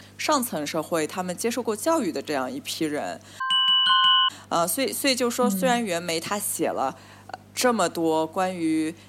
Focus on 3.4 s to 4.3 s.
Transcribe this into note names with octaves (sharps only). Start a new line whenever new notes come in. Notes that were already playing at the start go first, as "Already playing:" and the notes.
Already playing: C6 G6
F#7
F#7
C6 F#6 G7
F#7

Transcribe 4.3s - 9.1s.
呃，所以所以就说，虽然袁枚他写了这么多关于